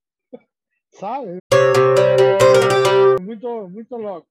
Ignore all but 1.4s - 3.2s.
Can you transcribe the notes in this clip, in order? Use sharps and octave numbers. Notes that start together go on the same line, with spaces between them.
C3 C#5
C3
G3
G3
C3 C5
A#4
C3
G4
G3